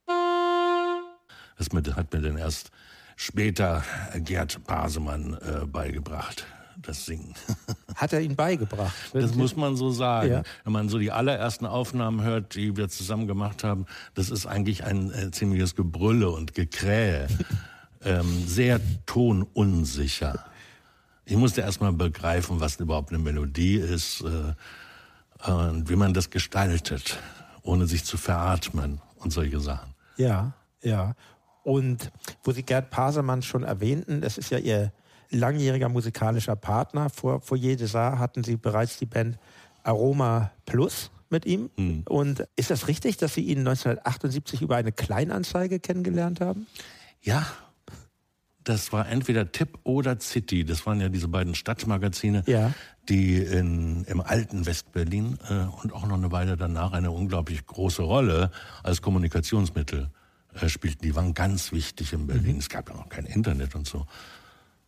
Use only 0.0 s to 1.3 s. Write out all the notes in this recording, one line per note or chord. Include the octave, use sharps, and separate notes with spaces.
F4